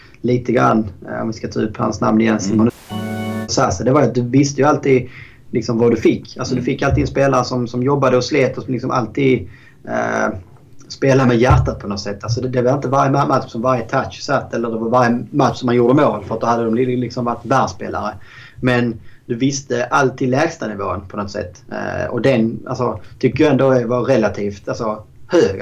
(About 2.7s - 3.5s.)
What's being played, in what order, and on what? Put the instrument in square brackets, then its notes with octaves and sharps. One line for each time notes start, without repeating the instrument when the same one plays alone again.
[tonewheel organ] G#2 F#3 A3 F#5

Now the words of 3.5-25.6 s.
Sasa, det var att du visste ju alltid liksom vad du fick. Alltså du fick alltid en spelare som, som jobbade och slet och som liksom alltid eh, spelade med hjärtat på något sätt. Alltså det, det var inte varje match som varje touch satt eller det var varje match som man gjorde mål för att då hade de liksom varit världsspelare. Men du visste alltid lägstanivån på något sätt. Eh, och den alltså, tycker jag ändå var relativt alltså, hög.